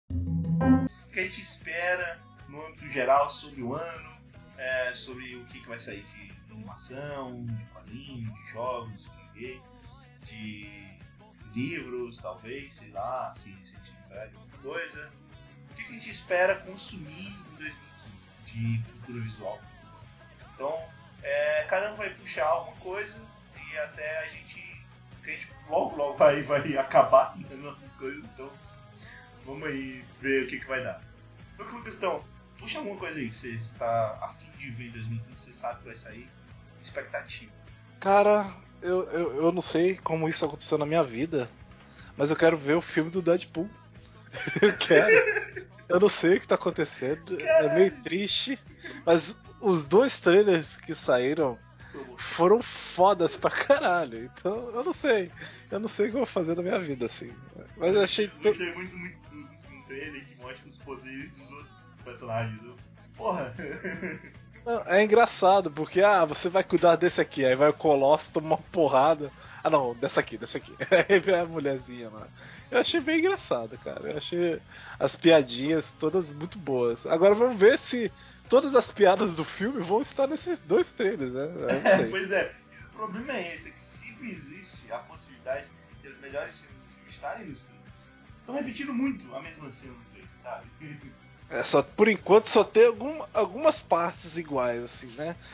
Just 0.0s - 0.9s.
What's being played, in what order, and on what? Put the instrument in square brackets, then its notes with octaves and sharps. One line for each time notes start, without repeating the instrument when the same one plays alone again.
[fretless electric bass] F2
E3
E3
[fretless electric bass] F#2 [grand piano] C4